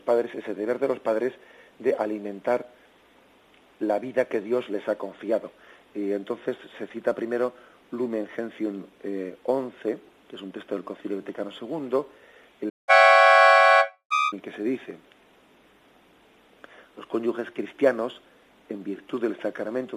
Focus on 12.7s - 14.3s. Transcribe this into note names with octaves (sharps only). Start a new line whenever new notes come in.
C#5 E5 F#5 G5 C#6
D6 D#6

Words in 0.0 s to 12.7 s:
padres, ese deber de los padres de alimentar la vida que Dios les ha confiado. Y entonces se cita primero Lumen Gentium 11, eh, que es un texto del Concilio Vaticano II, en